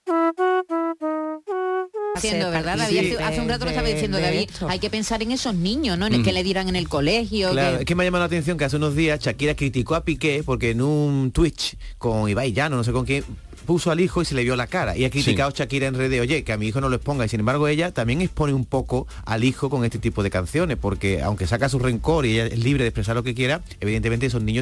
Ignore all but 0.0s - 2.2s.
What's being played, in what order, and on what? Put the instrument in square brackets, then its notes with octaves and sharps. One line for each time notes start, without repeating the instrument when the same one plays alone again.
[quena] F#4
E4
F#4
E4
D#4
G#4
F#4
A4
G#4